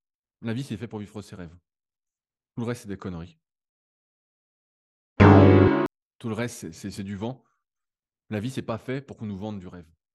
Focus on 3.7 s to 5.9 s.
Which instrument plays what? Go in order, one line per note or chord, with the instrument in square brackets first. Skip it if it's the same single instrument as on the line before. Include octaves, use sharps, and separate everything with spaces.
[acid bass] G2 [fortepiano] D3 D#3 G#3 [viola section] C#4 E4 F#4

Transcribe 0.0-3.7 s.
La vie, c'est fait pour vivre ses rêves. Tout le reste, c'est des conneries.